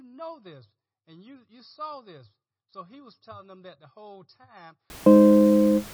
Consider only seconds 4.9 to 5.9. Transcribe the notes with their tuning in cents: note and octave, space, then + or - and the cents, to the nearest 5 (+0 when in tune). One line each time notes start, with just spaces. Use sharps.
G#3 +0 D#4 +0 C5 -10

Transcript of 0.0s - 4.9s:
know this. And you, you saw this. So he was telling them that the whole time,